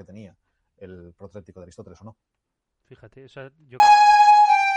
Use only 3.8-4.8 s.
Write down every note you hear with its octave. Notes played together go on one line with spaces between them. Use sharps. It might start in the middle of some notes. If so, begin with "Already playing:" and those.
Already playing: G#5
G#5
G5